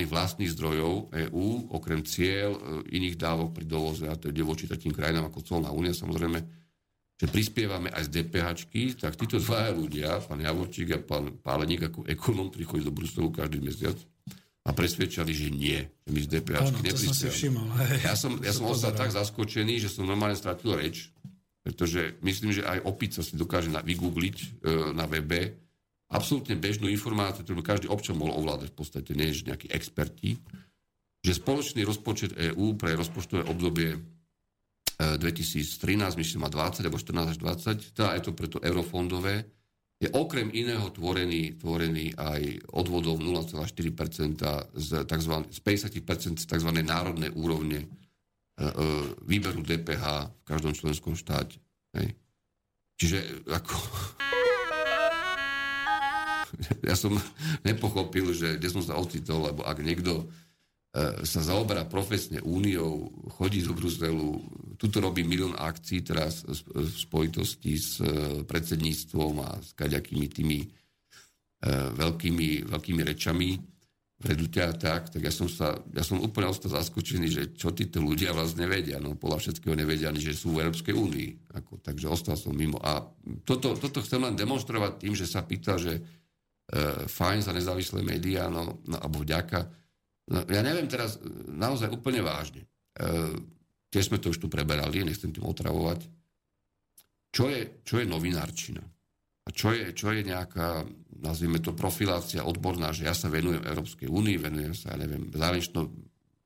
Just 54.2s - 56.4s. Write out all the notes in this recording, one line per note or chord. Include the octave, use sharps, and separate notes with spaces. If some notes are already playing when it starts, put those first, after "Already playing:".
Already playing: C#4
B4
A#4
G#4 B4
F#4
E4
D#4 D#5
C#4
E5
D#4
E4
F#4
C#4
D#4 G#5
C#4
D#4
D#4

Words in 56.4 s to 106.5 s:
ja som nepochopil, že kde som sa ocitol, lebo ak niekto e, sa zaoberá profesne úniou, chodí z Bruselu, tuto robí milión akcií teraz v spojitosti s predsedníctvom a s kaďakými tými veľkými, veľkými rečami, vedú ťa tak, tak ja som, sa, ja som úplne ostal zaskočený, že čo títo ľudia vlastne vedia. No podľa všetkého nevedia že sú v Európskej únii. Ako, takže ostal som mimo. A toto, toto chcem len demonstrovať tým, že sa pýta, že e, fajn za nezávislé médiá, no, no alebo vďaka. No, ja neviem teraz naozaj úplne vážne. E, tiež sme to už tu preberali, nechcem tým otravovať. Čo je, čo je novinárčina? Čo je, čo je nejaká, nazvime to, profilácia odborná, že ja sa venujem Európskej únii, venujem sa, ja neviem, zahranično